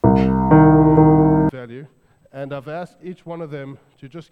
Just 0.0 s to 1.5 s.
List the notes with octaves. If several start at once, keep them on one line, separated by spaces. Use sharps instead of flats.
C2
D#3
D#3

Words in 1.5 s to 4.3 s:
value. And I've asked each one of them to just